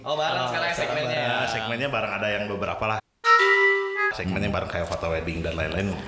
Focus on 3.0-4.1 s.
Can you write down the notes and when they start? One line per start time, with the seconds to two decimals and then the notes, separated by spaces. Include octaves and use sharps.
3.25 A#4 E6
3.39 G4 B5
3.97 G#4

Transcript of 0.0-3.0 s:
Oh, bareng Oh, sekarang segmennya. Ya, segmennya bareng ada yang beberapa lah.